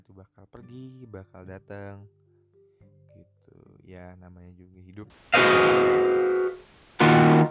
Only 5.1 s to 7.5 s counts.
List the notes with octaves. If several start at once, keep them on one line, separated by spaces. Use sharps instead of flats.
F#4 G#4 B4 C5 D#5 F5
D#3 A#3 F4 F#4